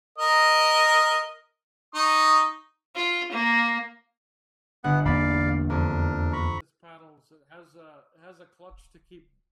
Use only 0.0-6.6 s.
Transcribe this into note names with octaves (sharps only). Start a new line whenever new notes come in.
A#4 D#5
D#4 C#6 D#6
F4
A#3
G1 B3 F#5
E2 A#3 D5 F5 B5 A6
F2 D4 A#4
A#5 B5 C#6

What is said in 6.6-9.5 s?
It's paddles. It has a it has a clutch to keep